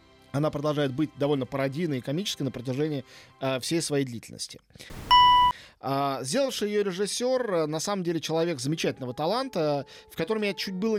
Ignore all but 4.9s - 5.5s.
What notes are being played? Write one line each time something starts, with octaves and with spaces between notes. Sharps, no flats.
B5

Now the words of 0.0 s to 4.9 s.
Она продолжает быть довольно пародийной и комической на протяжении э, всей своей длительности.